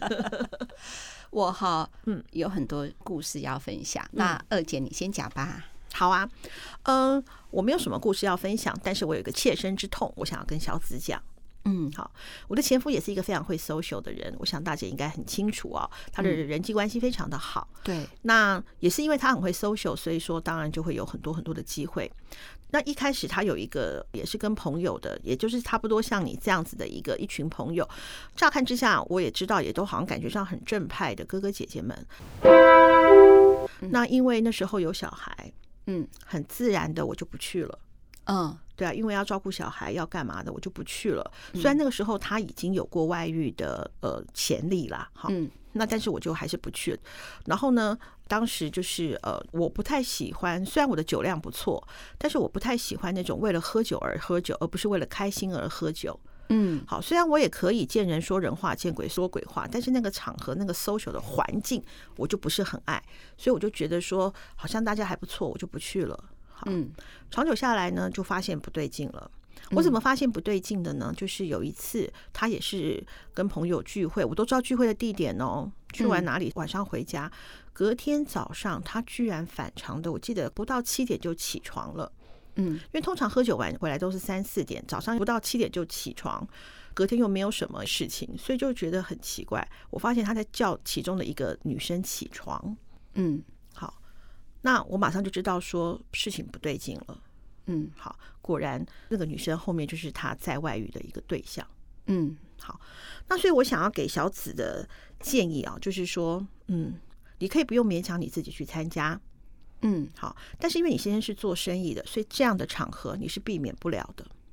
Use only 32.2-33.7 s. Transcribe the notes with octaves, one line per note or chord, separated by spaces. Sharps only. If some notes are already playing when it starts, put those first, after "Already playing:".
E4 C5
G4